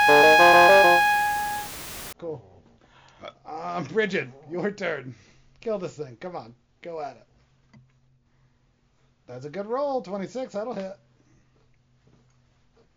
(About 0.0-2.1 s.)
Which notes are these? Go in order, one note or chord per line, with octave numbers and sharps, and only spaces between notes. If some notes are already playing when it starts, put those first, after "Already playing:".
Already playing: G#5
D3
D#3
F3
F3
G3
F3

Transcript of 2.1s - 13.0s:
Cool. Um, Bridget, your turn. Kill this thing. Come on. Go at it. That's a good roll. 26. That'll hit.